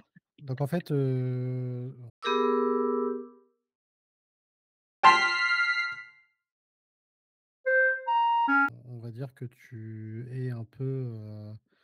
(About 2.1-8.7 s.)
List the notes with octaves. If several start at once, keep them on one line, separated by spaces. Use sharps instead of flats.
B3 G4 G#4 A#4 D6 E6
G5 A5 C6 F6 B6 C7
C5
A#5
C#4